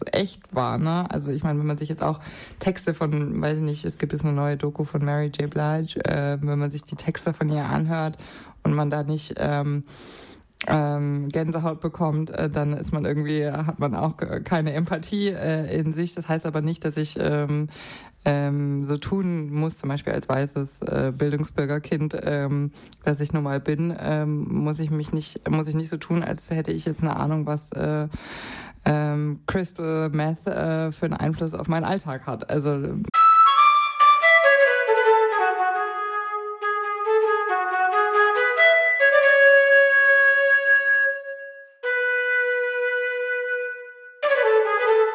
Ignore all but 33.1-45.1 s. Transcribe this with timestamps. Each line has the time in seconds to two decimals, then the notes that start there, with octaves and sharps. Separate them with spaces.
33.13 E6
33.45 C#6
33.56 D6
33.99 D6
34.21 E5
34.43 C#5
34.59 C#5
34.66 B4
34.87 A4
34.95 B4
35.04 A4
35.30 G#4
35.39 F#4
35.58 F#4
35.74 G#4
36.61 G#4
36.82 G#4
37.04 A4
37.21 A4
37.26 G#4
37.48 F#4
37.70 F#4
37.91 G#4
38.13 G#4
38.35 B4
38.56 E5
38.99 C#5
39.11 D5
39.22 C#5
41.83 B4
44.22 D5
44.29 C#5
44.35 B4
44.43 A4
44.64 G#4
44.78 B4
44.86 A4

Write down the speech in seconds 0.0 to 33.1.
echt war. Ne? Also ich meine, wenn man sich jetzt auch Texte von, weiß ich nicht, es gibt jetzt eine neue Doku von Mary J. Blige, äh, wenn man sich die Texte von ihr anhört und man da nicht ähm, ähm, Gänsehaut bekommt, äh, dann ist man irgendwie, hat man auch keine Empathie äh, in sich. Das heißt aber nicht, dass ich ähm, ähm, so tun muss, zum Beispiel als weißes äh, Bildungsbürgerkind, ähm, dass ich nun mal bin, ähm, muss ich mich nicht, muss ich nicht so tun, als hätte ich jetzt eine Ahnung, was äh, ähm, Crystal Meth äh, für einen Einfluss auf meinen Alltag hat. Also